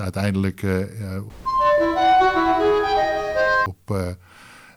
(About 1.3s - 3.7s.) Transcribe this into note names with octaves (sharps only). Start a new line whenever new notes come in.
C6
D5
E4
F#5
F#4
E4
G#4
G5
D#5
D#5
C5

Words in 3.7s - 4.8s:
op eh eh,